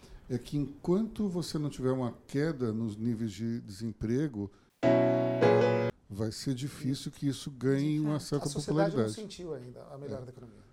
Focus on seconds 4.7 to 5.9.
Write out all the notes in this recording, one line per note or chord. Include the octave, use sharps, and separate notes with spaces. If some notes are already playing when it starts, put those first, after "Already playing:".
B2 F#3 C#4 E4
A#2 F#3 G#4 B4
G#4 B4